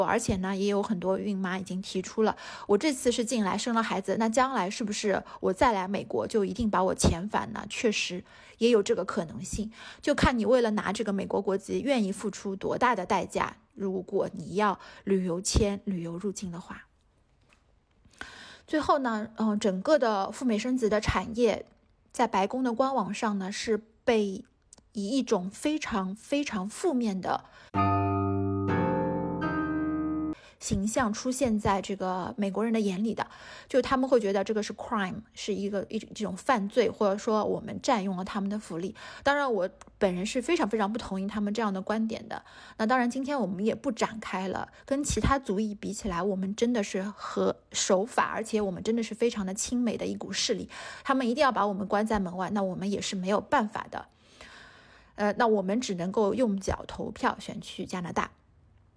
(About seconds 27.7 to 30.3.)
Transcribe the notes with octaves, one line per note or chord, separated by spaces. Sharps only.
G2 D4 F5 D#6 D7
F1 A#3 C4 F#4 A4 G#6
D#2 D#4 E6 G6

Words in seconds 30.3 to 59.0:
形象出现在这个美国人的眼里的，就他们会觉得这个是 crime，是一个一这种犯罪，或者说我们占用了他们的福利。当然，我本人是非常非常不同意他们这样的观点的。那当然，今天我们也不展开了。跟其他族裔比起来，我们真的是和守法，而且我们真的是非常的亲美的一股势力。他们一定要把我们关在门外，那我们也是没有办法的。呃，那我们只能够用脚投票选去加拿大。